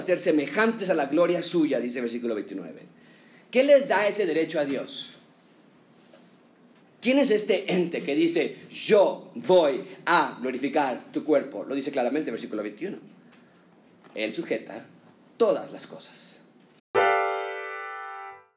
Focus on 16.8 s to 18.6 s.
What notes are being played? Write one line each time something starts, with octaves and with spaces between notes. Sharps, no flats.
G4 A4 B4 D5 F5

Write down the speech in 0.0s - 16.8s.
ser semejantes a la gloria suya, dice el versículo 29. ¿Qué les da ese derecho a Dios? ¿Quién es este ente que dice, yo voy a glorificar tu cuerpo? Lo dice claramente versículo 21. Él sujeta todas las cosas.